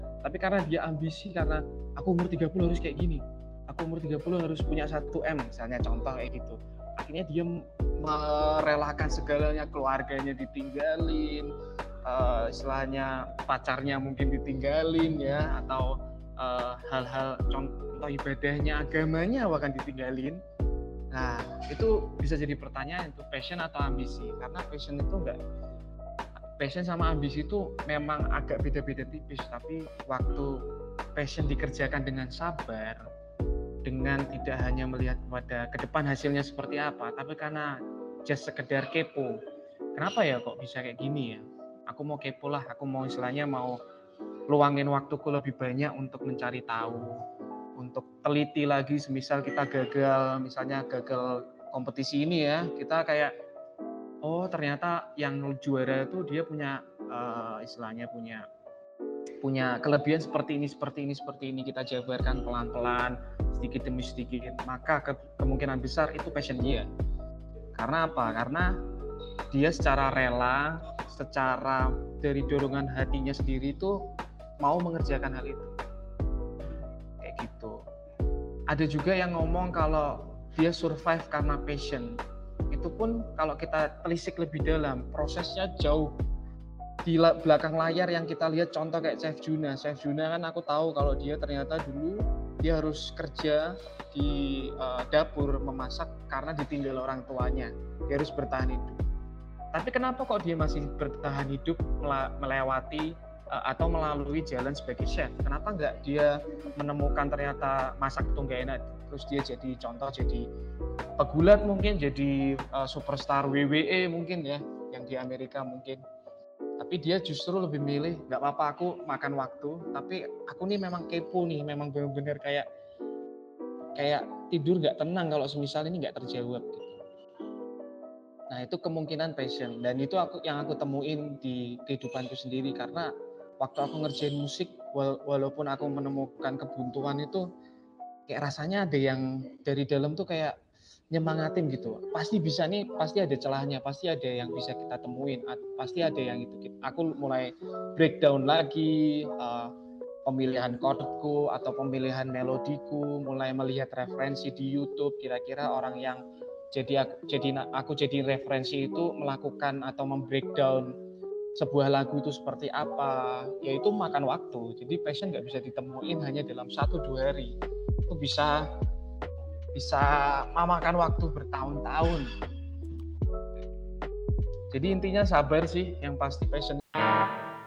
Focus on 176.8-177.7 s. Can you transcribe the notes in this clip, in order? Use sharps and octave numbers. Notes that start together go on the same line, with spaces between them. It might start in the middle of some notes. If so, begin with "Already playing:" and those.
A2 D#3 G3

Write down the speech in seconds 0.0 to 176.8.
tapi karena dia ambisi karena aku umur 30 harus kayak gini aku umur 30 harus punya 1 M misalnya contoh kayak gitu. Akhirnya dia merelakan segalanya keluarganya ditinggalin eh, istilahnya pacarnya mungkin ditinggalin ya atau eh, hal-hal contoh ibadahnya agamanya bahkan ditinggalin. Nah itu bisa jadi pertanyaan itu passion atau ambisi. Karena passion itu enggak passion sama ambisi itu memang agak beda-beda tipis. Tapi waktu passion dikerjakan dengan sabar dengan tidak hanya melihat pada ke depan hasilnya seperti apa tapi karena just sekedar kepo. Kenapa ya kok bisa kayak gini ya? Aku mau kepo lah aku mau istilahnya mau luangin waktuku lebih banyak untuk mencari tahu untuk teliti lagi. Semisal kita gagal misalnya gagal kompetisi ini ya kita kayak oh ternyata yang juara itu dia punya eh, istilahnya punya punya kelebihan seperti ini seperti ini seperti ini. Kita jabarkan pelan-pelan sedikit demi sedikit. Maka ke- kemungkinan besar itu passion dia. Karena apa? Karena dia secara rela secara dari dorongan hatinya sendiri itu mau mengerjakan hal itu. Kayak gitu. Ada juga yang ngomong kalau dia survive karena passion. Itu pun kalau kita telisik lebih dalam prosesnya jauh. Di belakang layar yang kita lihat contoh kayak Chef Juna. Chef Juna kan aku tahu kalau dia ternyata dulu dia harus kerja di uh, dapur memasak karena ditinggal orang tuanya. Dia harus bertahan hidup. Tapi kenapa kok dia masih bertahan hidup melewati atau melalui jalan sebagai chef. Kenapa nggak dia menemukan ternyata masak itu nggak enak? Terus dia jadi contoh jadi pegulat mungkin jadi uh, superstar WWE mungkin ya yang di Amerika mungkin. Tapi dia justru lebih milih nggak apa-apa aku makan waktu. Tapi aku nih memang kepo nih memang benar-benar kayak kayak tidur nggak tenang kalau semisal ini nggak terjawab gitu. Nah itu kemungkinan passion. Dan itu aku yang aku temuin di kehidupanku sendiri karena waktu aku ngerjain musik walaupun aku menemukan kebuntuan itu kayak rasanya ada yang dari dalam tuh kayak nyemangatin gitu. Pasti bisa nih pasti ada celahnya pasti ada yang bisa kita temuin pasti ada yang itu aku mulai breakdown lagi uh, pemilihan chordku atau pemilihan melodiku mulai melihat referensi di YouTube kira-kira orang yang jadi aku jadi aku jadi referensi itu melakukan atau membreakdown sebuah lagu itu seperti apa yaitu makan waktu jadi passion nggak bisa ditemuin hanya dalam satu dua hari itu bisa bisa memakan waktu bertahun-tahun. Jadi intinya sabar sih, yang pasti passion